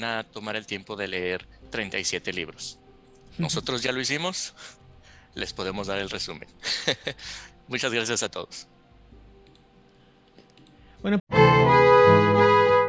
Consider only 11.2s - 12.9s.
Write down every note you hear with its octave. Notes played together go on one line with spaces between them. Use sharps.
D2 C3 E3 A4 C5
G#4 B4
G#2 E3
G#4 B4